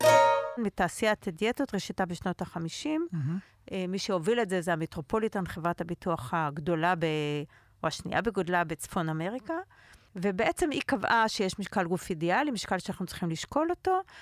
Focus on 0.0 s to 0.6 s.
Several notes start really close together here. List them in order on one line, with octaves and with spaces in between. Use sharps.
A#5 D#5 A#4 C#5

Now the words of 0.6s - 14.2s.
מתעשיית הדיאטות ראשיתה בשנות ה-50. Mm-hmm. אה, מי שהוביל את זה זה המטרופוליטן, חברת הביטוח הגדולה, ב... או השנייה בגודלה בצפון אמריקה. ובעצם היא קבעה שיש משקל גוף אידיאלי, משקל שאנחנו צריכים לשקול אותו.